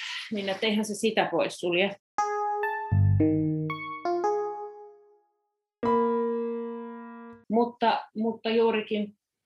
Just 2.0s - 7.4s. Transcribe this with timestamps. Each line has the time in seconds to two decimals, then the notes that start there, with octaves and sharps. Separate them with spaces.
2.18 G#4
2.63 A5
2.92 G1
3.20 D#3
3.70 C#6
4.05 F4
4.24 G#4
5.83 A#3 B5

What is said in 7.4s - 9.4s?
Mutta, mutta juurikin